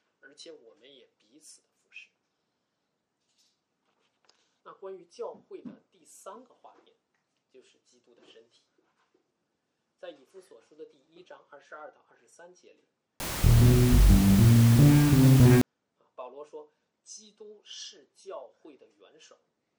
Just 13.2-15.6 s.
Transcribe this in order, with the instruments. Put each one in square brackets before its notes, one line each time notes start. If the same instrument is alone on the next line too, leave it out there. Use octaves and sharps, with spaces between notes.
[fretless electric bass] D#1
B2
G1
G2
A#2
D3
C3
B2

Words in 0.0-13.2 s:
而且我们也彼此的服侍。那关于教会的第三个画面，就是基督的身体。在以弗所书的第一章二十二到二十三节里，